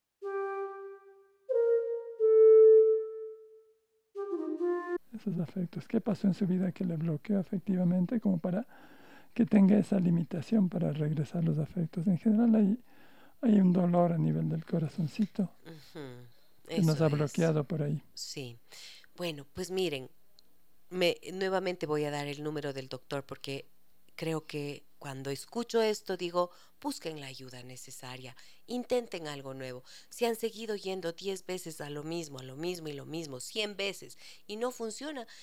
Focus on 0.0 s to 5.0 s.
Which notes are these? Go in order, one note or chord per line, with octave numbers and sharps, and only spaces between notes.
G4
C5
A#4
A4
G4
F4
D#4
F4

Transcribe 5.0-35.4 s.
esos afectos. ¿Qué pasó en su vida que le bloqueó afectivamente como para que tenga esa limitación para regresar los afectos. En general hay, hay un dolor a nivel del corazoncito que nos ha bloqueado por ahí. Sí. Bueno, pues miren, me, nuevamente voy a dar el número del doctor porque creo que cuando escucho esto digo, busquen la ayuda necesaria, intenten algo nuevo. Si han seguido yendo 10 veces a lo mismo, a lo mismo y lo mismo, 100 veces y no funciona,